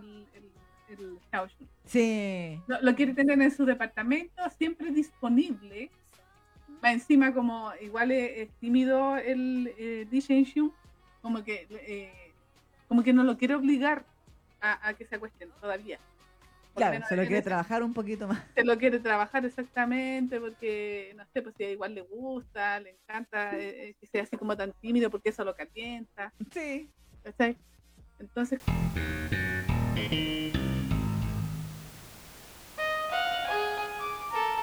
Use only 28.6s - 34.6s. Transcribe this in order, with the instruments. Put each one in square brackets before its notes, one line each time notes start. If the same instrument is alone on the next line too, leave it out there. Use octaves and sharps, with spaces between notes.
[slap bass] E1
D#2
F#2
D#1
G#2
D#3
C2
G#1
G#1
[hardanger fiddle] D#5
F5 F#5
G#4 G#5
D6
A4 A#4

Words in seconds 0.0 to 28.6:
el, el, el Xun. Sí. Lo, lo quiere tener en su departamento, siempre disponible. Va encima como igual es, es tímido el eh, Shen-Xiu, como que eh, como que no lo quiere obligar a, a que se acuesten todavía. Claro, se lo quiere ese- trabajar un poquito más. se lo quiere trabajar exactamente porque, no sé, pues si igual le gusta, le encanta eh, eh, que sea así como tan tímido porque eso lo calienta, Sí. ¿cachai? Entonces